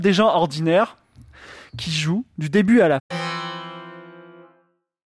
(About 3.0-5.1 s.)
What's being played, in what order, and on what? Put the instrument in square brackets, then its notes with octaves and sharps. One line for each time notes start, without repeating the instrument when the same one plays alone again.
[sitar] E3 F3 C4